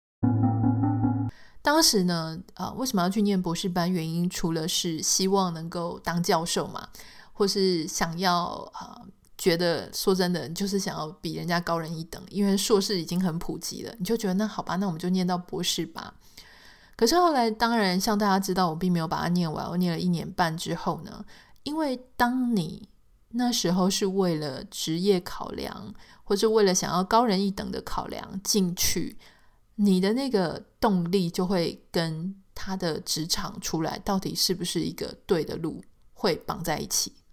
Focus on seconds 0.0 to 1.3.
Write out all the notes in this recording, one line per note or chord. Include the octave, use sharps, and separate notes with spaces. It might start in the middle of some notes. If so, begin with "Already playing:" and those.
A2 B3 C#4
A#3 C4
B3 C#4
C4 D4
B3 C#4